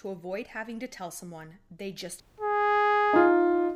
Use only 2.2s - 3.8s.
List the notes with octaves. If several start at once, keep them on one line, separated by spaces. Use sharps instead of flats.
G#4
D#4 F4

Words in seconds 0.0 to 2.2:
to avoid having to tell someone they just